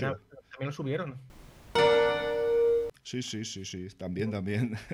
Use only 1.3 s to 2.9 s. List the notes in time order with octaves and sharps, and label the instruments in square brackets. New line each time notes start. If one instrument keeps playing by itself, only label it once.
[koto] D4 F#5 [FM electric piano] A#4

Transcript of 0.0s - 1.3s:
También, también lo subieron.